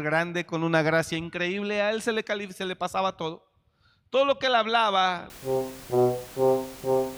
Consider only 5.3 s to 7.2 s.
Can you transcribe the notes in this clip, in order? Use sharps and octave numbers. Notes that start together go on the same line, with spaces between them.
C3
B2
C3
C3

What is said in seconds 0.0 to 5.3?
grande con una gracia increíble. A él se le, se le pasaba todo. Todo lo que él hablaba